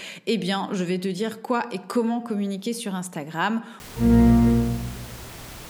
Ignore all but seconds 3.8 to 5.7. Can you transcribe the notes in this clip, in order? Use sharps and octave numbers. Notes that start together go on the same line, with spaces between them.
B1 A#2 A#3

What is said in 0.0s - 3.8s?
eh bien, je vais te dire quoi et comment communiquer sur Instagram